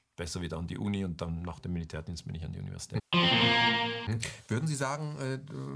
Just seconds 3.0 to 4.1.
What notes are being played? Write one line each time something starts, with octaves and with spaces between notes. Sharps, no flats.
F3
C4
A#2
A#3